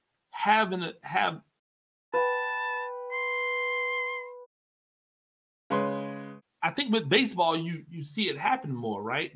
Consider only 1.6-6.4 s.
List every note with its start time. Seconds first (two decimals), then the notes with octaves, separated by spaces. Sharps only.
2.13 B4 G5 A5
3.12 C6
5.70 C#3 G#3 B4 C#5 C6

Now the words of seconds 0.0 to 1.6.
having have.